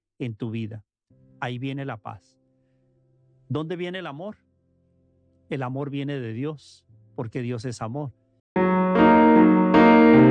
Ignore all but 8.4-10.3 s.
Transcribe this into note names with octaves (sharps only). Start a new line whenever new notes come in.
F#3
A#3 D#4
F#3
A#3 D#4
C3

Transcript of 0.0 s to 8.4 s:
en tu vida. Ahí viene la paz. ¿Dónde viene el amor? El amor viene de Dios, porque Dios es amor.